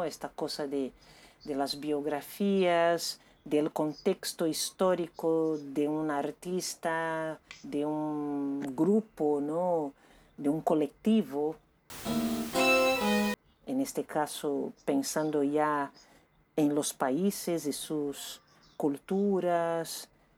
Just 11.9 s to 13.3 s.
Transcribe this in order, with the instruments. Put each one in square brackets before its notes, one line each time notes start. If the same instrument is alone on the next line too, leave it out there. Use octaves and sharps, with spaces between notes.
[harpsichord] D#2 A2
[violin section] C4 E6 [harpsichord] E4 F#4 F5
[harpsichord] G#3 [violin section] B4 D#5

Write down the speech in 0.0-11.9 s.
Esta cosa de, de las biografías, del contexto histórico de un artista, de un grupo, ¿no? de un colectivo,